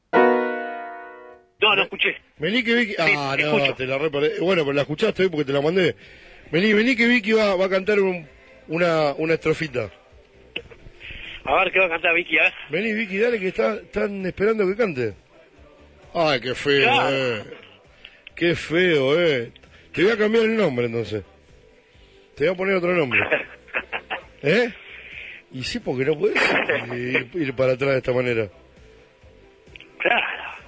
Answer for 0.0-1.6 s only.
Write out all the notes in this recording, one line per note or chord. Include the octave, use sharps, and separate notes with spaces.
B3 D#4 F#4 A#4 B4 F5